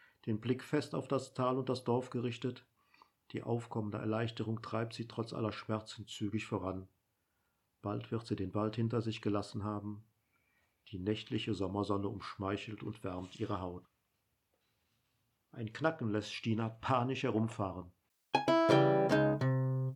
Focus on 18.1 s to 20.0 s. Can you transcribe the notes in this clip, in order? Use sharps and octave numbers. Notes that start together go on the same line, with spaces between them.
G#5
E4
C#3 E3 G3 G5
C#2 G#3 D#4
C3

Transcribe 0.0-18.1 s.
den Blick fest auf das Tal und das Dorf gerichtet. Die aufkommende Erleichterung treibt sie trotz aller Schmerzen zügig voran. Bald wird sie den Wald hinter sich gelassen haben. Die nächtliche Sommersonne umschmeichelt und wärmt ihre Haut. Ein Knacken lässt Stina panisch herumfahren.